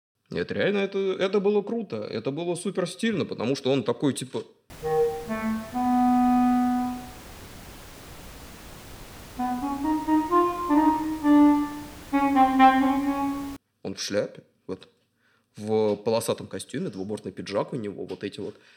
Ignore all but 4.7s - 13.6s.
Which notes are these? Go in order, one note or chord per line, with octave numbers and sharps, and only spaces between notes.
D#3
A3
B3
B3
C#4
D#4
D#4
F4
D4
D#4
D4
C#4
C4
C4
C#4
C#4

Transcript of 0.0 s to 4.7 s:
Это реально, это, это было круто. Это было супер стильно, потому что он такой, типа,